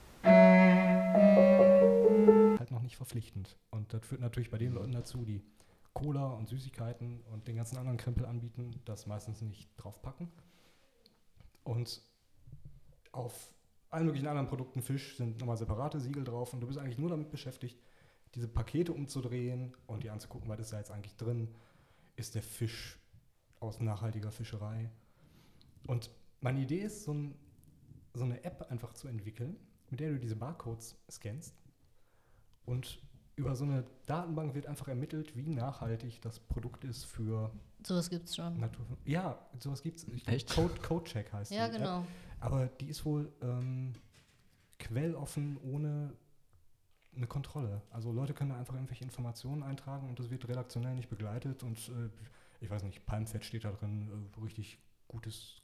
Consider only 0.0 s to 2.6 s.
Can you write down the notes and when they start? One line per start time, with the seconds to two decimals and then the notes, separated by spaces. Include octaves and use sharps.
0.24 F#3 E5
1.15 G3 D#5
1.37 C#5
1.59 C#5
1.81 A#4
2.04 G#3 A4
2.27 A4